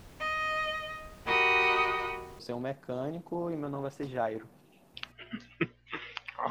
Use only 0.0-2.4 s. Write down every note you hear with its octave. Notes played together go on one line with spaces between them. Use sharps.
D#5
F#4 G4 A#4 D#5 B5 D#6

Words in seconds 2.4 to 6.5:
ser um mecânico e meu nome vai ser Jairo. Ah,